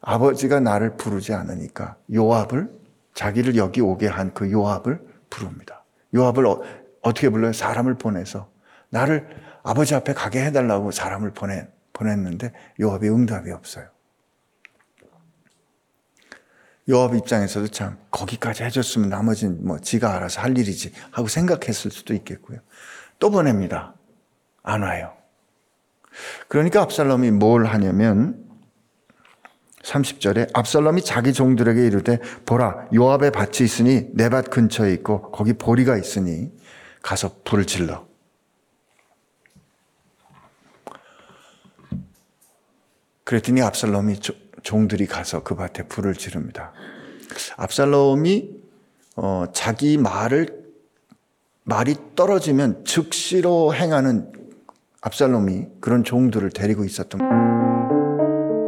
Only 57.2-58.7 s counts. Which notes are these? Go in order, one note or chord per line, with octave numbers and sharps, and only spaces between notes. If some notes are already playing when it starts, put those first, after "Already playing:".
Already playing: C4
A#2
C4
D3
D#4
A3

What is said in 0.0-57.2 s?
아버지가 나를 부르지 않으니까 요압을 자기를 여기 오게 한그 요압을 부릅니다. 요압을 어, 떻게 불러요? 사람을 보내서 나를 아버지 앞에 가게 해달라고 사람을 보내, 보냈는데 요압이 응답이 없어요. 요압 입장에서도 참 거기까지 해줬으면 나머지는 뭐 지가 알아서 할 일이지 하고 생각했을 수도 있겠고요. 또 보냅니다. 안 와요. 그러니까 압살롬이 뭘 하냐면 30절에 압살롬이 자기 종들에게 이르되 보라 요압의 밭이 있으니 내밭 근처에 있고 거기 보리가 있으니 가서 불을 질러. 그랬더니 압살롬이 종들이 가서 그 밭에 불을 지릅니다. 압살롬이 어, 자기 말을 말이 떨어지면 즉시로 행하는 압살롬이 그런 종들을 데리고 있었던